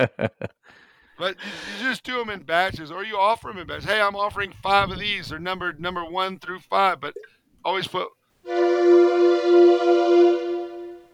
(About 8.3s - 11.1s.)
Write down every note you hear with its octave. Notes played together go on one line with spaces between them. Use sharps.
F4 B4 D5 F5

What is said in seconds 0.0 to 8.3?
But you, you just do them in batches, or you offer them in batches. Hey, I'm offering five of these. They're numbered number one through five, but always put